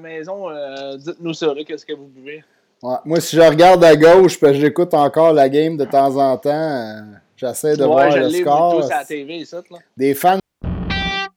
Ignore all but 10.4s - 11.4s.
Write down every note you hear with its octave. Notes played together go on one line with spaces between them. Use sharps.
E1 B1 F2
G4